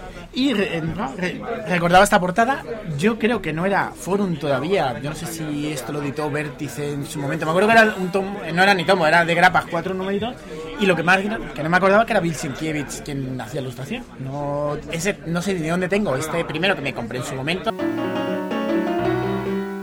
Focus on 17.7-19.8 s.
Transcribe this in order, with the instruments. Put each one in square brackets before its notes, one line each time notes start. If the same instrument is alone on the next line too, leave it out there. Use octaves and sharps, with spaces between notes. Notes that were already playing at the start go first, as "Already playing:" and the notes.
Already playing: [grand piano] F#3
A#2 D4 E4
C#4 D#4
F#3
C#4 D#4
F#3
D4
A3 C#4 D#4
D4 E4
F#3
D#4 F4
B1
E4 F#4
G3
G3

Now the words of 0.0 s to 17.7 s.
Y re- re- recordaba esta portada, yo creo que no era Forum todavía, yo no sé si esto lo editó Vértice en su momento, me acuerdo que era un tomo, no era ni tomo, era de grapas, cuatro numeritos, y lo que más que no me acordaba que era Bill Sienkiewicz quien hacía ilustración. No, ese, no sé de dónde tengo, este primero que me compré en su momento,